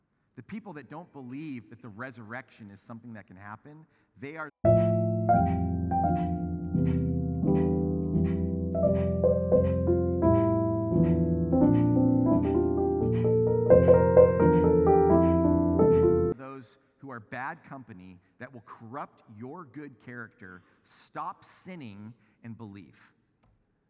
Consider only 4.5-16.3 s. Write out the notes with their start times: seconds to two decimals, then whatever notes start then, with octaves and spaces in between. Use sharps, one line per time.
4.64 A2 F3 E5
5.29 F5
5.34 F2 E3 G3 G5
5.91 G5
6.04 E2 D3 F3 F5
6.74 E2 C3 G3
7.42 E2 D3 G3
8.13 F2 E3 G3
8.75 E5
8.82 F2 C3 G3 D5
9.24 C5
9.29 D5
9.52 F2 C3 G3 C5
9.87 F4
10.22 A2 G3 E4
10.91 E2 D3 F3
11.52 C4
11.61 A#2 F3 D4
11.96 C4
12.26 E4
12.30 E2 E3 G3 D4
12.45 G4
12.54 F4
12.77 G4
13.01 A#2 F3 A4
13.24 A4
13.47 A#4
13.66 A#4
13.70 F2 C3 F3 C5
13.88 C5
13.94 A#4
14.17 C5
14.40 E2 D3 F3 A#4
14.64 A4
14.86 G4
15.10 F2 D3 F3 E4
15.44 D4
15.75 G4
15.79 E2 C3 G3 A4
16.03 F4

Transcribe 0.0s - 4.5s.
The people that don't believe that the resurrection is something that can happen, they are